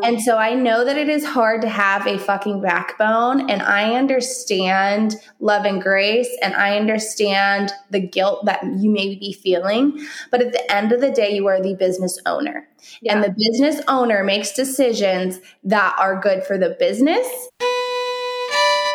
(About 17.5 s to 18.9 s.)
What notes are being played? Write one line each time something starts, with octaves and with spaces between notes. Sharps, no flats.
B4
D5 B5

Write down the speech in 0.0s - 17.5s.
And so I know that it is hard to have a fucking backbone. And I understand love and grace. And I understand the guilt that you may be feeling. But at the end of the day, you are the business owner. Yeah. And the business owner makes decisions that are good for the business